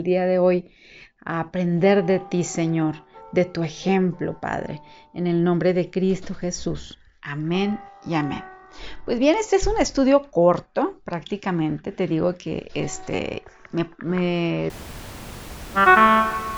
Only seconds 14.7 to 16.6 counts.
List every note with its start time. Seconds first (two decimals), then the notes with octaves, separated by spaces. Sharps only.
15.76 G3
15.86 F#4
15.96 A3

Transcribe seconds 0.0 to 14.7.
día de hoy a aprender de ti, Señor, de tu ejemplo, Padre, en el nombre de Cristo Jesús. Amén y amén. Pues bien, este es un estudio corto, prácticamente. Te digo que este, me,